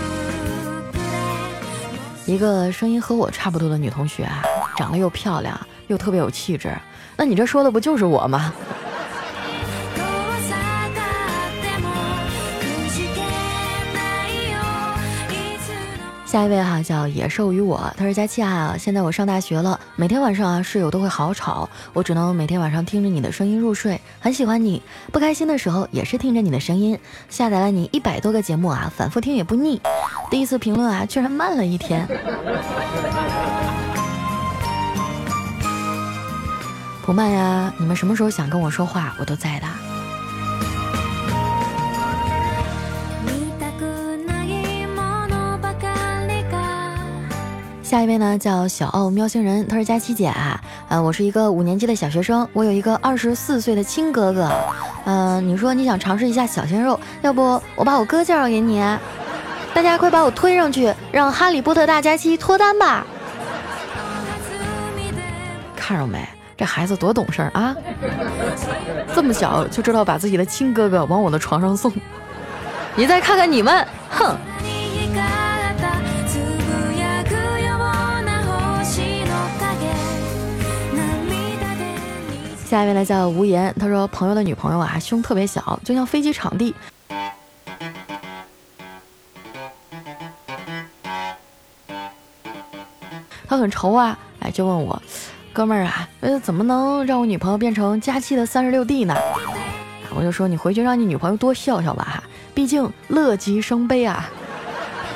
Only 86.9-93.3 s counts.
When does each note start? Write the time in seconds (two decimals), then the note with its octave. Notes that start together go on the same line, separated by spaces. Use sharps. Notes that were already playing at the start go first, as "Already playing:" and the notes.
87.10 G2
87.67 F#2
87.80 E3
87.95 F#2
88.09 G2
88.23 F#2
88.79 F#2
89.36 F#2
89.45 A2
89.54 C3
89.92 E3
90.06 D3
90.20 E3
90.48 C3
90.58 F#2
90.67 E3
91.04 F#2
91.89 G2
92.45 A2
92.54 G2
92.73 G2
93.02 F#2
93.11 E3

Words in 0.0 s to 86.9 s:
一个声音和我差不多的女同学，长得又漂亮又特别有气质，那你这说的不就是我吗？下一位哈叫野兽与我，他说佳期啊，现在我上大学了，每天晚上啊室友都会好吵，我只能每天晚上听着你的声音入睡，很喜欢你，不开心的时候也是听着你的声音，下载了你一百多个节目啊，反复听也不腻。第一次评论啊，居然慢了一天。不慢呀，你们什么时候想跟我说话，我都在的。下一位呢叫小奥喵星人，他是佳琪姐啊，呃，我是一个五年级的小学生，我有一个二十四岁的亲哥哥，嗯，你说你想尝试一下小鲜肉，要不我把我哥介绍给你，大家快把我推上去，让哈利波特大佳期脱单吧！看着没，这孩子多懂事啊，这么小就知道把自己的亲哥哥往我的床上送，你再看看你们，哼！下一位呢叫无言，他说朋友的女朋友啊胸特别小，就像飞机场地，